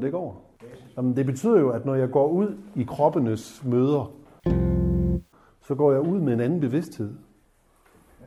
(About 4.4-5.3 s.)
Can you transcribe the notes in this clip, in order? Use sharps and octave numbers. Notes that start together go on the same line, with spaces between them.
C2 F2 F3